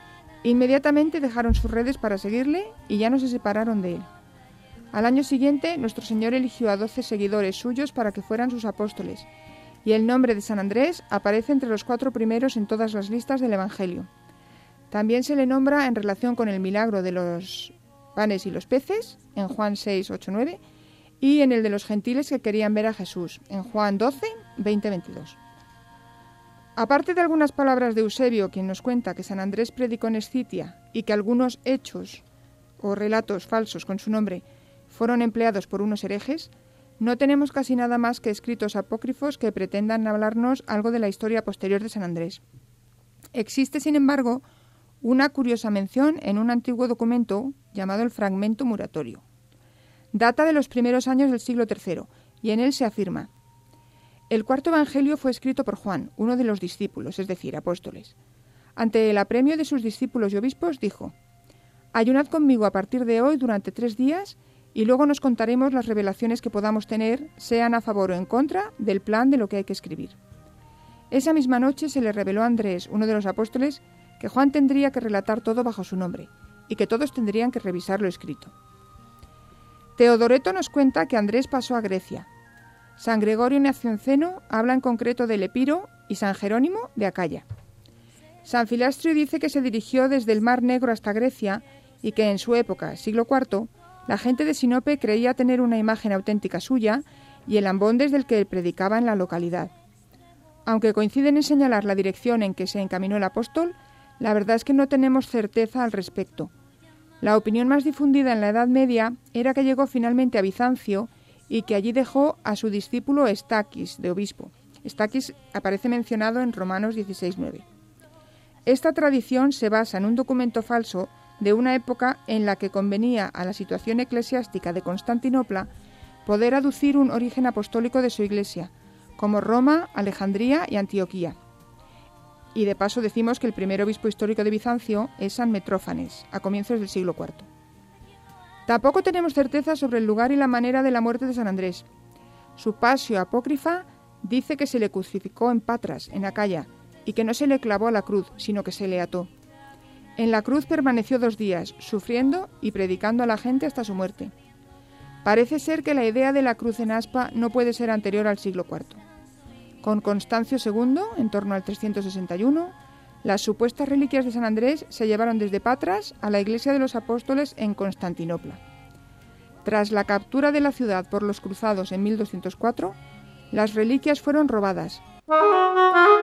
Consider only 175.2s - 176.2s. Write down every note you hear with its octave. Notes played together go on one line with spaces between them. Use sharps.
D#4
G#4
F#4
F#4
F4
G#4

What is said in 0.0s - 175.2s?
Inmediatamente dejaron sus redes para seguirle y ya no se separaron de él. Al año siguiente, nuestro Señor eligió a doce seguidores suyos para que fueran sus apóstoles, y el nombre de San Andrés aparece entre los cuatro primeros en todas las listas del Evangelio. También se le nombra en relación con el milagro de los panes y los peces, en Juan 6, 8, 9, y en el de los gentiles que querían ver a Jesús, en Juan 12, 20, 22. Aparte de algunas palabras de Eusebio, quien nos cuenta que San Andrés predicó en Escitia y que algunos hechos o relatos falsos con su nombre fueron empleados por unos herejes, no tenemos casi nada más que escritos apócrifos que pretendan hablarnos algo de la historia posterior de San Andrés. Existe, sin embargo, una curiosa mención en un antiguo documento llamado el Fragmento Muratorio. Data de los primeros años del siglo III, y en él se afirma El cuarto Evangelio fue escrito por Juan, uno de los discípulos, es decir, apóstoles. Ante el apremio de sus discípulos y obispos, dijo Ayunad conmigo a partir de hoy durante tres días y luego nos contaremos las revelaciones que podamos tener, sean a favor o en contra, del plan de lo que hay que escribir. Esa misma noche se le reveló a Andrés, uno de los apóstoles, que Juan tendría que relatar todo bajo su nombre y que todos tendrían que revisar lo escrito. Teodoreto nos cuenta que Andrés pasó a Grecia. San Gregorio Nacionceno habla en concreto del Epiro y San Jerónimo de Acaya. San Filastrio dice que se dirigió desde el Mar Negro hasta Grecia y que en su época, siglo IV, la gente de Sinope creía tener una imagen auténtica suya y el ambón desde el que predicaba en la localidad. Aunque coinciden en señalar la dirección en que se encaminó el apóstol, la verdad es que no tenemos certeza al respecto, la opinión más difundida en la Edad Media era que llegó finalmente a Bizancio y que allí dejó a su discípulo Estaquis, de obispo. Estaquis aparece mencionado en Romanos 16.9. Esta tradición se basa en un documento falso de una época en la que convenía a la situación eclesiástica de Constantinopla poder aducir un origen apostólico de su iglesia, como Roma, Alejandría y Antioquía. Y de paso decimos que el primer obispo histórico de Bizancio es San Metrófanes, a comienzos del siglo IV. Tampoco tenemos certeza sobre el lugar y la manera de la muerte de San Andrés. Su pasio apócrifa dice que se le crucificó en Patras, en Acaya, y que no se le clavó a la cruz, sino que se le ató. En la cruz permaneció dos días, sufriendo y predicando a la gente hasta su muerte. Parece ser que la idea de la cruz en aspa no puede ser anterior al siglo IV. Con Constancio II, en torno al 361, las supuestas reliquias de San Andrés se llevaron desde Patras a la iglesia de los apóstoles en Constantinopla. Tras la captura de la ciudad por los cruzados en 1204, las reliquias fueron robadas